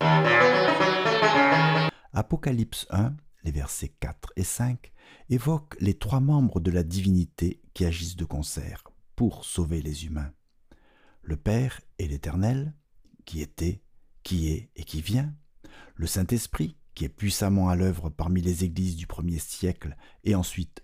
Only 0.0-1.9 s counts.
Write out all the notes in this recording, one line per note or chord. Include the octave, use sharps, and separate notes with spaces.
D#2
A#2
B3
F#3
D#4
F#3
A3
G#3
C#3
D#3
D#3